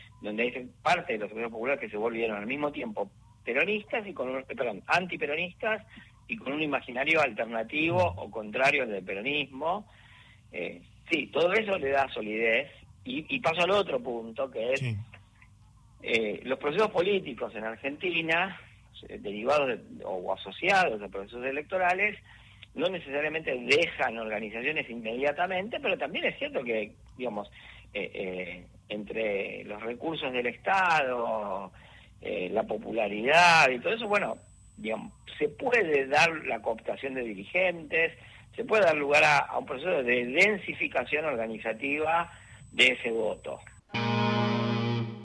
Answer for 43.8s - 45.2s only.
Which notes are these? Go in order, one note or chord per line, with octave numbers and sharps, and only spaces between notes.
A#2 G#3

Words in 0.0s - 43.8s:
donde hay parte de los sectores populares que se volvieron al mismo tiempo peronistas y con perdón, antiperonistas y con un imaginario alternativo o contrario al del peronismo. Eh, sí, todo eso le da solidez y, paso al otro punto que es eh, los procesos políticos en Argentina derivados o asociados a procesos electorales no necesariamente dejan organizaciones inmediatamente, pero también es cierto que, digamos, eh, eh, entre los recursos del Estado, eh, la popularidad y todo eso, bueno, digamos, se puede dar la cooptación de dirigentes, se puede dar lugar a, un proceso de densificación organizativa de ese voto,